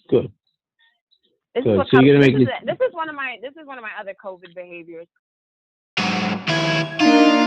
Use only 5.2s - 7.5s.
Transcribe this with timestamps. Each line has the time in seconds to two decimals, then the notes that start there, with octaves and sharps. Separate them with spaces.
5.99 G#2 F#3
6.48 D#2 E4 G#6
7.00 A#3 D4 D#4 F4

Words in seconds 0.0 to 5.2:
good. This Good. is what So you're gonna make this, is, this is one of my this is one of my other COVID behaviors.